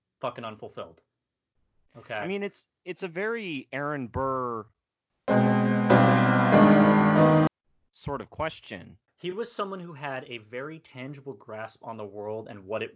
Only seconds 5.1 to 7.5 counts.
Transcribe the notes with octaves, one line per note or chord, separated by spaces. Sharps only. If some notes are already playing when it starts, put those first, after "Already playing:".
B2 G#3 C4
B1 B2 G3 C4
G#1 G2 D#3 G#3 D4
D#2 D#3 B3 D#4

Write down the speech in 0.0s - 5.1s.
fucking unfulfilled. Okay. I mean, it's it's a very Aaron Burr